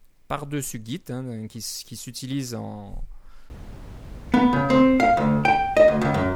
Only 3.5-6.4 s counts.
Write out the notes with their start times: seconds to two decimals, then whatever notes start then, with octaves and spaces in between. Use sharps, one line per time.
4.34 B3
4.53 C#3
4.70 C4
5.00 F5
5.17 D2
5.45 G5
5.77 D#5
5.88 D2
6.01 C#2
6.14 F#2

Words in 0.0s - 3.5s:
par-dessus Git, hein, qui, s'utilise en,